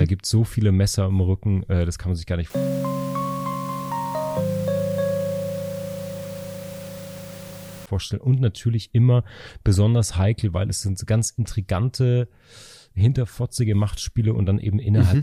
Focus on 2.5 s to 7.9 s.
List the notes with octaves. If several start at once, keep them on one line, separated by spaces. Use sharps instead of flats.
C#3 F#3 C4 C#5
C6
C#6
C6
C6
A#5
D#5
G#2 D#3 F#3 C5
C#5
C#5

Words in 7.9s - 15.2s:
vorstellen. Und natürlich immer besonders heikel, weil es sind ganz intrigante, hinterfotzige Machtspiele und dann eben innerhalb mhm.